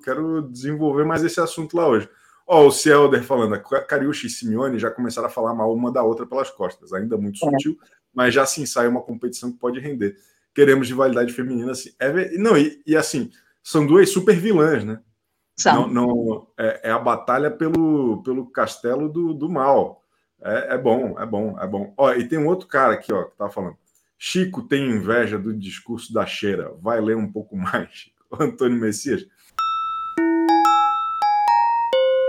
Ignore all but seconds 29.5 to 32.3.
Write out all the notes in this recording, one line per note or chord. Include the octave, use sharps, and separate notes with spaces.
E6
E4
G#5
E6
G#5
A#5
C5